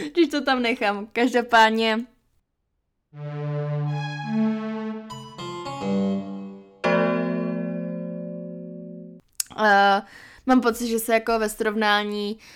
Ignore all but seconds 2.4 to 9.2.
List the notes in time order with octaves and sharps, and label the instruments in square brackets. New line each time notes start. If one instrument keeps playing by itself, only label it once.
[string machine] D3
G#5
A3
[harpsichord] B5
F3
C#4
G2
[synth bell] F3 A3 B3 F#4 C5 D5